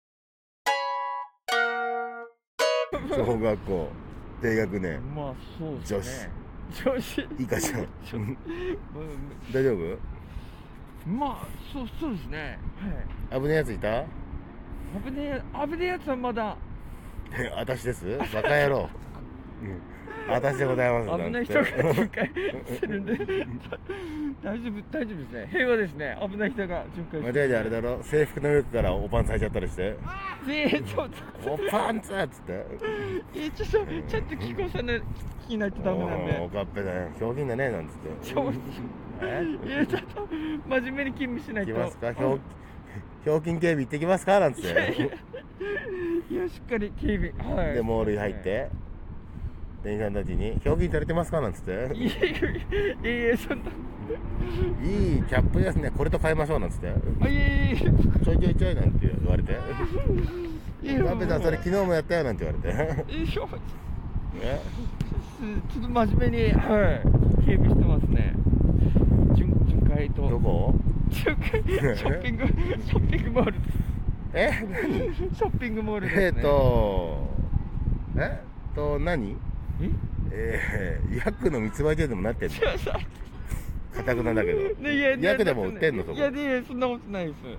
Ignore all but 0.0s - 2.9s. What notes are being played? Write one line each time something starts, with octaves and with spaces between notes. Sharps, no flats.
C#5 G#5 B5
A#3 F#5
B4 C#5 D#5